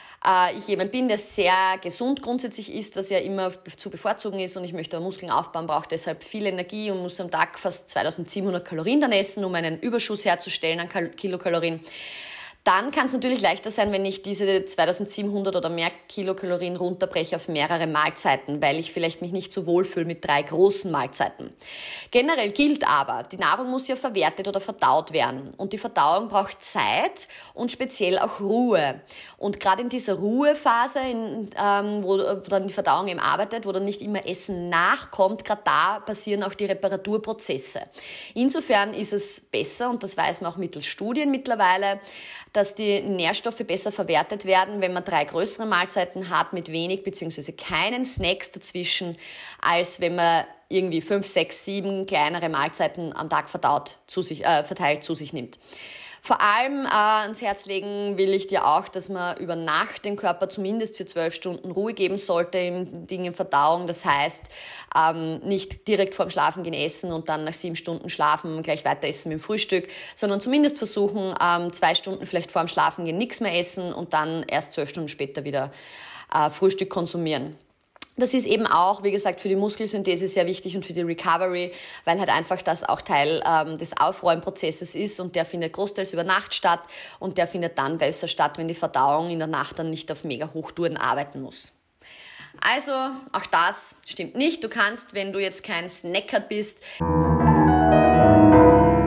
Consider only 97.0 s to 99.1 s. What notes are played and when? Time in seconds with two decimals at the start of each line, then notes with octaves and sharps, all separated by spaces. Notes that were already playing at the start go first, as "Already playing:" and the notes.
Already playing: E2
97.08 D#3
97.24 D#2
97.40 D#2
97.47 A5
97.56 D#3 G#5
97.68 D#2 F#5
97.80 E5
97.88 D#2 D#5
98.04 E3 F#5
98.14 E5
98.19 G#2 D#5
98.36 G#2
98.52 C#2 B4
98.68 E3